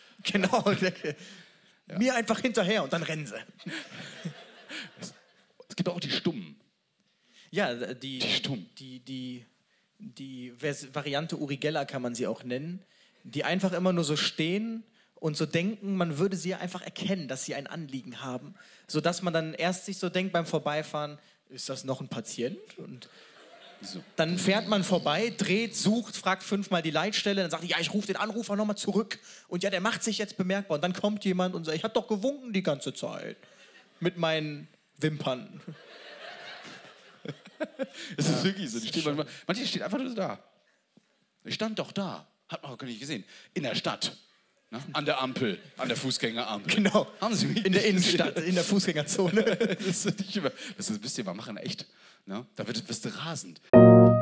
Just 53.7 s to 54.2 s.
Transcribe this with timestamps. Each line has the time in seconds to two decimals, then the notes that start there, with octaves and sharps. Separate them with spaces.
53.73 A#2 F#3 A#3 D#5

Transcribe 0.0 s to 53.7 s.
Genau. Mir einfach hinterher und dann rennen sie. Es gibt auch die Stummen. Ja, die, Die stumm. die, die, die Variante Uri Geller kann man sie auch nennen, die einfach immer nur so stehen und so denken, man würde sie einfach erkennen, dass sie ein Anliegen haben, sodass man dann erst sich so denkt beim Vorbeifahren, ist das noch ein Patient? Und So. dann fährt man vorbei, dreht, sucht, fragt fünfmal die Leitstelle, dann sagt die, ja, ich rufe den Anrufer nochmal zurück. Und ja, der macht sich jetzt bemerkbar. Und dann kommt jemand und sagt, ich habe doch gewunken die ganze Zeit. Mit meinen Wimpern. Es ist wirklich so. Die stehen manchmal, manche stehen einfach nur da. Ich stand doch da. Hat man auch gar nicht gesehen. In der Stadt. Ne? An der Ampel. An der Fußgängerampel. Genau. Haben Sie mich In der Innenstadt, in der Fußgängerzone. das ist nicht immer, das wisst ihr, wir machen echt. Ne? Da wird, wirst du rasend.